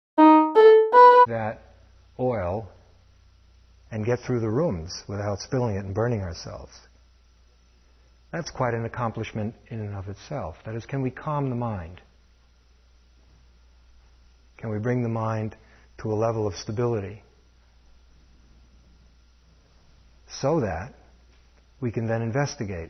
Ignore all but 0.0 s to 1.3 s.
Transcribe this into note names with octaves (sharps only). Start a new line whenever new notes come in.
D#4
A4
B4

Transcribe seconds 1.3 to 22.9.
that oil and get through the rooms without spilling it and burning ourselves? That's quite an accomplishment in and of itself. That is, can we calm the mind? Can we bring the mind to a level of stability so that we can then investigate,